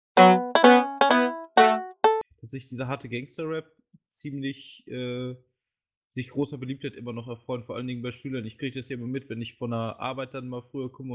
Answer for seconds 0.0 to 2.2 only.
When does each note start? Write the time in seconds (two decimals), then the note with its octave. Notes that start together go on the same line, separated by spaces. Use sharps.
0.17 F#3 B3
0.55 E4
0.64 B3 C#4
1.01 C#4
1.10 B3 E4
1.57 A3 F#4
2.04 A4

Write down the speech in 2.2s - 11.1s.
tatsächlich dieser harte Gangster-Rap ziemlich äh, sich großer Beliebtheit immer noch erfreuen, vor allen Dingen bei Schülern. Ich kriege das ja immer mit, wenn ich von der Arbeit dann mal früher komme